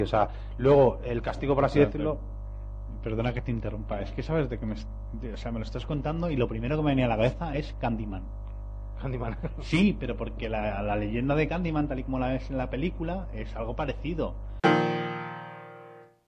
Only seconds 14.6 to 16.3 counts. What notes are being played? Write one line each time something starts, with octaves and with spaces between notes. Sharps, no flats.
A#2 D#3 F3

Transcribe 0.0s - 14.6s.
O sea, luego el castigo, por así decirlo. Perdona que te interrumpa, es que sabes de que me, de- o sea, me lo estás contando y lo primero que me venía a la cabeza es Candyman. Candyman. Sí, pero porque la, la leyenda de Candyman, tal y como la ves en la película, es algo parecido.